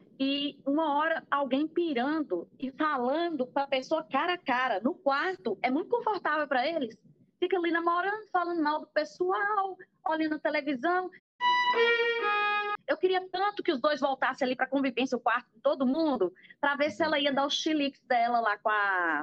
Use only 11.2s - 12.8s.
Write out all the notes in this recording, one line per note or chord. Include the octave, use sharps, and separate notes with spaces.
B5
A#4
G#4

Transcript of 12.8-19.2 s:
Eu queria tanto que os dois voltassem ali para convivência, o quarto com todo mundo, para ver se ela ia dar os chiliques dela lá com a.